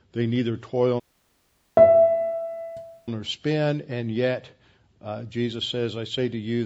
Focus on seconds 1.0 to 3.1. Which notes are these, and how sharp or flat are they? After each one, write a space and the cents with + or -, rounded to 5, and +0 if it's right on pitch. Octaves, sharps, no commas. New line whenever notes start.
E5 +10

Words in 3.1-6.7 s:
nor spin, and yet uh, Jesus says, I say to you